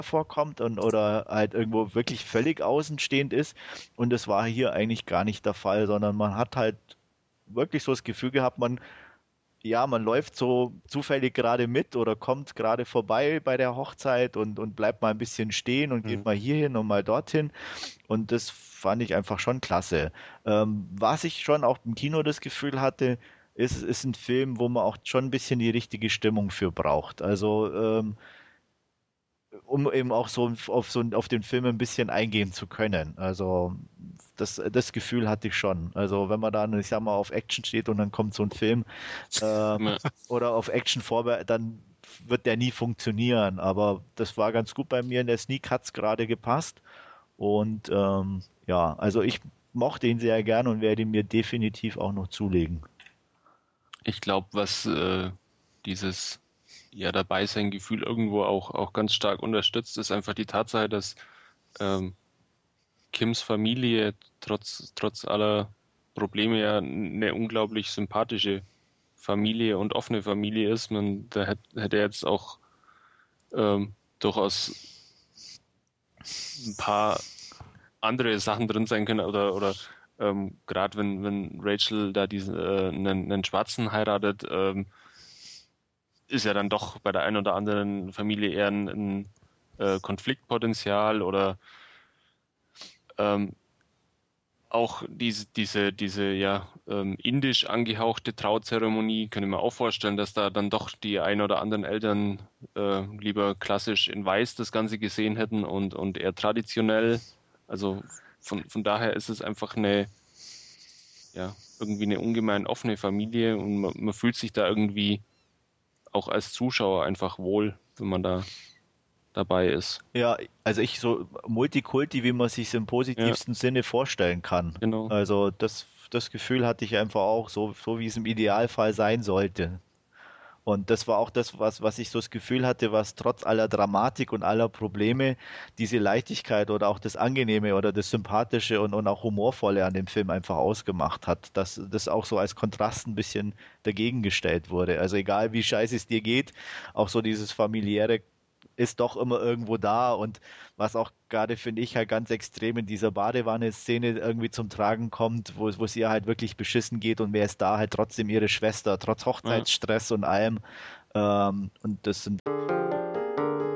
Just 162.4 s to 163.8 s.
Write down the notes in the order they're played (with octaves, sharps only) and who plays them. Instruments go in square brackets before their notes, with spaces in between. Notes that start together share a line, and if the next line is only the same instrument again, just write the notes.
[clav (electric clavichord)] D3 [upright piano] G#4
[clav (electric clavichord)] F3 [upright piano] G4
[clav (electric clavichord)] D4 [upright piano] G4
[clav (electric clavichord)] A#3 [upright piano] G#4
[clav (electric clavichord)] D3 [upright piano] A#4
[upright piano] G#4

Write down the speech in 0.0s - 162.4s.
vorkommt und oder halt irgendwo wirklich völlig außenstehend ist. Und das war hier eigentlich gar nicht der Fall, sondern man hat halt wirklich so das Gefühl gehabt, man ja, man läuft so zufällig gerade mit oder kommt gerade vorbei bei der Hochzeit und, und bleibt mal ein bisschen stehen und mhm. geht mal hierhin und mal dorthin. Und das fand ich einfach schon klasse. Ähm, was ich schon auch im Kino das Gefühl hatte, ist, ist ein Film, wo man auch schon ein bisschen die richtige Stimmung für braucht. Also ähm, um eben auch so auf so auf den Film ein bisschen eingehen zu können. Also das, das Gefühl hatte ich schon. Also wenn man dann, ich sag mal, auf Action steht und dann kommt so ein Film äh, oder auf Action vorbereitet, dann wird der nie funktionieren. Aber das war ganz gut bei mir. In der Sneak hat's gerade gepasst. Und ähm, ja, also ich mochte ihn sehr gern und werde ihn mir definitiv auch noch zulegen. Ich glaube, was äh, dieses ja dabei sein Gefühl irgendwo auch auch ganz stark unterstützt, ist einfach die Tatsache, dass ähm, Kims Familie trotz trotz aller Probleme ja eine unglaublich sympathische Familie und offene Familie ist. Man da hätte, hätte jetzt auch ähm, durchaus ein paar andere Sachen drin sein können oder oder ähm, Gerade wenn, wenn Rachel da diesen äh, einen, einen Schwarzen heiratet, ähm, ist ja dann doch bei der einen oder anderen Familie eher ein, ein äh, Konfliktpotenzial oder ähm, auch diese, diese, diese ja, ähm, indisch angehauchte Trauzeremonie, können wir auch vorstellen, dass da dann doch die ein oder anderen Eltern äh, lieber klassisch in Weiß das Ganze gesehen hätten und, und eher traditionell. Also von, von daher ist es einfach eine, ja, irgendwie eine ungemein offene Familie und man, man fühlt sich da irgendwie auch als Zuschauer einfach wohl, wenn man da dabei ist. Ja, also ich so Multikulti, wie man sich im positivsten ja. Sinne vorstellen kann. Genau. Also das, das Gefühl hatte ich einfach auch, so, so wie es im Idealfall sein sollte. Und das war auch das, was, was ich so das Gefühl hatte, was trotz aller Dramatik und aller Probleme diese Leichtigkeit oder auch das Angenehme oder das Sympathische und, und auch Humorvolle an dem Film einfach ausgemacht hat, dass das auch so als Kontrast ein bisschen dagegen gestellt wurde. Also egal wie scheiße es dir geht, auch so dieses familiäre ist doch immer irgendwo da und was auch gerade finde ich halt ganz extrem in dieser Badewanne-Szene irgendwie zum Tragen kommt, wo, wo es ihr halt wirklich beschissen geht und wer ist da halt trotzdem ihre Schwester, trotz Hochzeitsstress ja. und allem. Ähm, und das sind